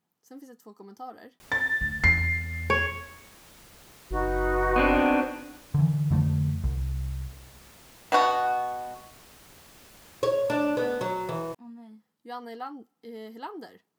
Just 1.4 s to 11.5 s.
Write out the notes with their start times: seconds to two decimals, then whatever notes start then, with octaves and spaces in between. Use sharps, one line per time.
1.52 A6
1.81 D2
2.04 E2 C7
2.70 C#5
4.11 F#1 D#4 F#4 B4
4.76 B3 C4 D4
5.74 D3 E3
6.11 F2 D3 F3 A3
6.64 C2
8.12 B2 B3 F#4 F#5
10.23 C#5
10.50 D4
10.77 B3
11.01 F#3
11.29 E3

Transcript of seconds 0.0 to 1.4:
Sen finns det två kommentarer.